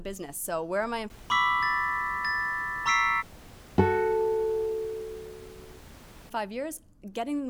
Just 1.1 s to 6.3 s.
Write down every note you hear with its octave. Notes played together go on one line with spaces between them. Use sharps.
B5 C#6 D6 E6 B6
A6
A6
A#5 C#6 E6 B6 C7 D7
F#4 A4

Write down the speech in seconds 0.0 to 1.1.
business. So where am I in